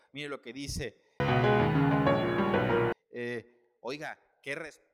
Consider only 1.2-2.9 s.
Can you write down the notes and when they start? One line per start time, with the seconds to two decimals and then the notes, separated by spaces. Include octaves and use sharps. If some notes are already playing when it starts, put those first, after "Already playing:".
Already playing: C#2 B4
1.28 B2
1.44 G#3
1.59 D#2
1.75 C#3
1.91 G#3
2.06 A#1 C#5
2.23 A#2
2.38 G3
2.54 B1 B4
2.70 A#2 A#4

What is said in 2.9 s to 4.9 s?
eh, oiga, qué